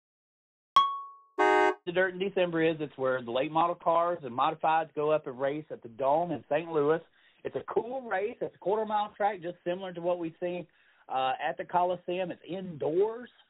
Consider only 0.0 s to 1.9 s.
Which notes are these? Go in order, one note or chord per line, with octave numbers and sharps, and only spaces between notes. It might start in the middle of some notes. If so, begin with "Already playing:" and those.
C#6
D#4 F#4 G#4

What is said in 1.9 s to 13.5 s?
the dirt in December is, it's where the late model cars and modifieds go up and race at the Dome in St. Louis. It's a cool race. It's a quarter mile track, just similar to what we've seen uh, at the Coliseum. It's indoors.